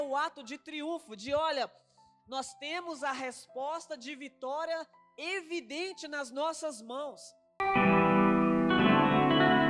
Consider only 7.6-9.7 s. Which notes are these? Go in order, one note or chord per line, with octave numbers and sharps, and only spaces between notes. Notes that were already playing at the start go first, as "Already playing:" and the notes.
Already playing: G4
E3 G3 B3
F#4
D3 A3 C4 E4
F#4
E4
F#4
E4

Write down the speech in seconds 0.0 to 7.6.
o ato de triunfo, de olha, nós temos a resposta de vitória evidente nas nossas mãos.